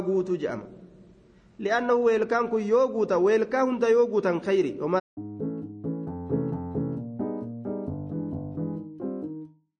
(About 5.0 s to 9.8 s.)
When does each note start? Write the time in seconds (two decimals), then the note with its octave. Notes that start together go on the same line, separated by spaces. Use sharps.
5.17 G#2
5.39 E3 A3 C#4
5.62 G#2
5.84 E3 A3 C#4
6.07 F2
6.29 C3 E3 A3 C#4
6.52 F2
6.74 C3 E3 A3 C#4
6.97 A#2
7.19 G3 B3 D#4 G#4
7.41 A#2
7.65 G3 B3 D#4 G#4
7.87 G1
8.10 G2 E3 G#3
8.32 G1
8.54 G2 E3 G#3
8.77 D#3
9.00 G3 C4 F4
9.22 D#3